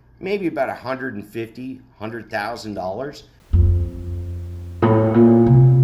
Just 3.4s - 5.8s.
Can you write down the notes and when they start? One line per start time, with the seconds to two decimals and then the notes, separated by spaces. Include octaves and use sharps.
3.53 F2
4.82 A2
5.14 A#2
5.46 C3